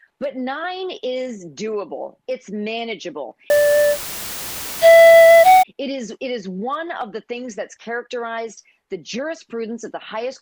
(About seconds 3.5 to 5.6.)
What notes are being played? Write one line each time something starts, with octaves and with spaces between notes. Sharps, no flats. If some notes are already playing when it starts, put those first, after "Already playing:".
Already playing: D5
E5
F#5